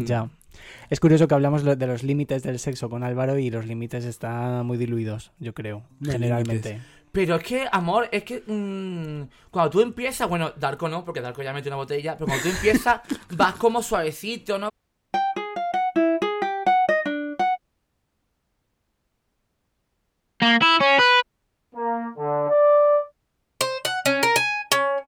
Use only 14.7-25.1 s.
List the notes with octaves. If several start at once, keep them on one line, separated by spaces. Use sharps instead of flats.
G5
G#4
F5
F#5
E4
G#4
G4
F#5
D#5
D4
F#5
A#3
E4
C#4
B4
A#3
D3
D5
C5
F#5
C#4
A#4
G#5
C#4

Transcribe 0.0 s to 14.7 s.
ya. Es curioso que hablamos de los límites del sexo con Álvaro y los límites están muy diluidos, yo creo, generalmente. Pero es que, amor, es que mm, cuando tú empiezas, bueno, Darko no, porque Darko ya mete una botella, pero cuando tú empiezas, vas como suavecito, ¿no?